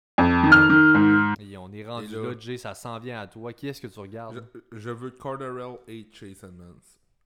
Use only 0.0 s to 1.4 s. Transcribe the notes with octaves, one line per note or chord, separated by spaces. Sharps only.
F2
D#3
F6
D#3
G#2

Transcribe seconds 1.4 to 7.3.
Et on est rendu là- là, Jay, ça s'en vient à toi. Qui est-ce que tu regardes? Je, je veux Cordarrelle et Chase Edmonds.